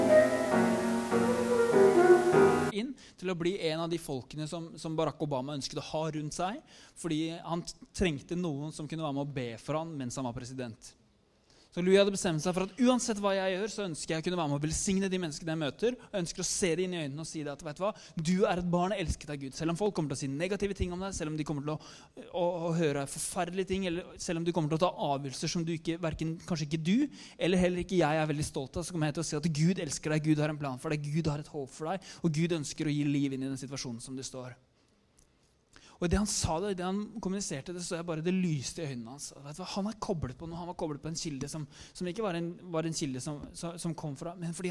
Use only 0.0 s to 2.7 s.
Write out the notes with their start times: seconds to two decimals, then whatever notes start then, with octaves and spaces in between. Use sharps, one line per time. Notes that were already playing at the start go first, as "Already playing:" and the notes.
Already playing: B2 G#3 C4 E4
0.09 D#5
0.20 E5
0.51 A#2 F#3 A#3
1.11 A#2 F#3 A#3 A#4
1.27 B4
1.49 B4
1.57 A#4
1.72 D#3 G#3 B3 G4
1.94 F4
2.03 F#4
2.32 D#3 G#3 B3 G4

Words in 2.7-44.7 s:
inn til å bli en av de folkene som, som, Barack Obama ønsket å ha rundt seg, fordi han trengte noen som kunne være med å be for han mens han var president. Så Louis hadde bestemt seg for at uansett hva jeg gjør, så ønsker jeg å kunne være med å velsigne de menneskene jeg møter. og ønsker å se dem inn i øynene og si det at vet du hva, du er et barn elsket av Gud. Selv om folk kommer til å si negative ting om deg, selv om de kommer til å, å, å høre forferdelige ting, eller selv om de kommer til å ta avgjørelser som du ikke, verken, kanskje ikke du eller heller ikke jeg er veldig stolt av, så kommer jeg til å si at Gud elsker deg, Gud har en plan for deg, Gud har et håp for deg, og Gud ønsker å gi liv inn i den situasjonen som du står. Og idet han sa det, det han kommuniserte det, så jeg bare det lyste i øynene hans. Han er koblet på noe, han var koblet på en kilde som, som ikke var en, var en kilde som, som, kom fra Men fordi